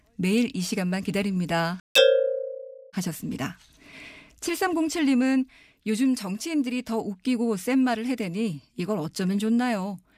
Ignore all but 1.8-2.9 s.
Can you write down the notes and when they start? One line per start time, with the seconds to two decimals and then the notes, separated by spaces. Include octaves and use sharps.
1.95 A#4 C5 C#5 E7